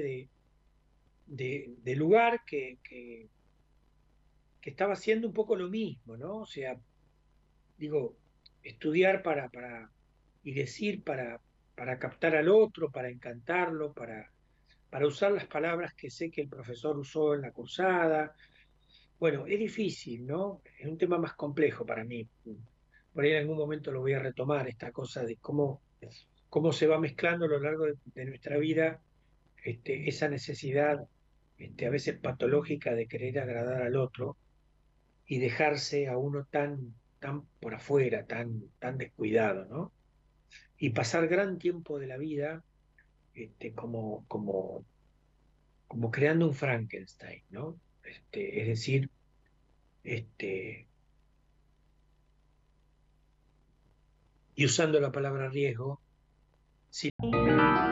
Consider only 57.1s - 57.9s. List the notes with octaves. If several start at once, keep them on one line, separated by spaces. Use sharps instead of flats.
A#1 A#3
C2 F3 A#3 D4 D#6 B6
B2 D#3 G3 G#5 F#6
A5 B5 D6 E6 F6 G6
E4 F#4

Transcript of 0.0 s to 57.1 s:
de, de, lugar que, que, estaba haciendo un poco lo mismo, ¿no? O sea, digo, estudiar para, para y decir para, para captar al otro, para encantarlo, para, para usar las palabras que sé que el profesor usó en la cursada. Bueno, es difícil, ¿no? Es un tema más complejo para mí. Por ahí en algún momento lo voy a retomar, esta cosa de cómo, cómo se va mezclando a lo largo de, nuestra vida este, esa necesidad este, a veces patológica de querer agradar al otro y dejarse a uno tan, tan por afuera, tan, tan descuidado, ¿no? Y pasar gran tiempo de la vida este, como, como, como creando un Frankenstein, ¿no? Es decir, y usando la palabra riesgo, si